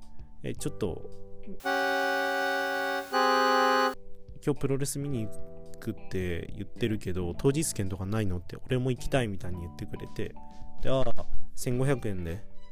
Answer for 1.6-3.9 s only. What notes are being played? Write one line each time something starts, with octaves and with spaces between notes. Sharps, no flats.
C#4 G4 F#5
C4 G4 G#4 F#6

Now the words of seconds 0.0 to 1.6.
えちょっと